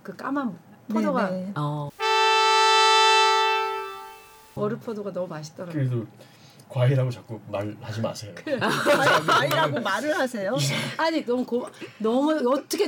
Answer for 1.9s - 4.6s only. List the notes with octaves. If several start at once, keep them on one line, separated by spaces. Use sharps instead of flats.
G4 A4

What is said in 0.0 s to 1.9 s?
그 까만 포도가 네, 네. 어.